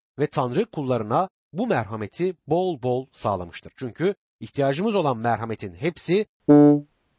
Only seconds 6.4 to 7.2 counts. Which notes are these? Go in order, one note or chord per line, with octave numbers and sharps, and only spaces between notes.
D3